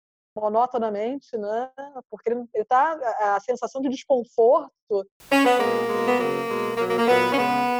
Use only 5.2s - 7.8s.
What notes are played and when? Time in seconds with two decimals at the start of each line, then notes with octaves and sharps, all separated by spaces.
5.31 C#4
5.44 B3
5.58 B2 G#3 A#3
5.88 B2 G#3
6.07 B3
6.18 C#3 F#3 A#3
6.47 B2 G#3
6.77 B2 F#3 A#3
6.88 A#3
6.98 A#3
7.07 A#2 F#3 B3
7.32 C#4
7.38 C#3 G#3 B3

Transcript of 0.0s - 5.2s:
monotonamente, né? Porque ele está a sensação de desconforto